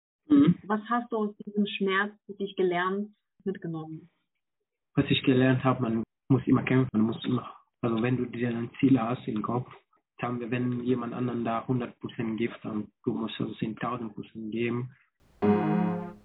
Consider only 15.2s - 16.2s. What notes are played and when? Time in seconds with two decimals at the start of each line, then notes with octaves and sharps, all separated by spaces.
15.42 G#2 G3 G#3
15.53 F3
15.63 D#3
15.73 F3